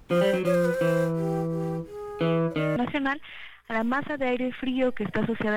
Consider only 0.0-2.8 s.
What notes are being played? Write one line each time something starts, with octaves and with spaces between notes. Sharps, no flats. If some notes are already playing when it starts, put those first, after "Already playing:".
F3 C5
G3
F#3
F3 C#5
C5
B4
C5
E3
G4
G4
G#4
E3
C#5
D#3 D5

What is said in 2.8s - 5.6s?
nacional a la masa de aire frío que está asociada